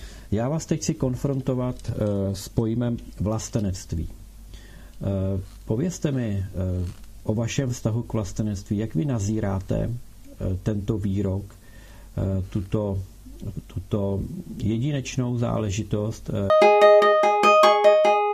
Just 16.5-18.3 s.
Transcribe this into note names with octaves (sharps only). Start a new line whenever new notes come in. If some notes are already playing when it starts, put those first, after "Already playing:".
Already playing: D#5
G#4
D#5
D#5
G#4
D#5
G#4 C#6
D#5
G#4